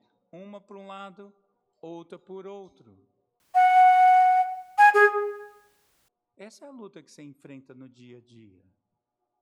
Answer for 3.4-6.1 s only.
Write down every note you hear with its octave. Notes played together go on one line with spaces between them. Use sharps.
F#5
G#5
G#4